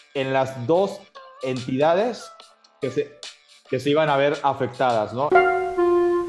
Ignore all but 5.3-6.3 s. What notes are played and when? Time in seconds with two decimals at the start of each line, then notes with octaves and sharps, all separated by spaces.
5.32 F#4 F5
5.77 F4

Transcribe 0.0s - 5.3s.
en las dos entidades que se, que se iban a ver afectadas, ¿no?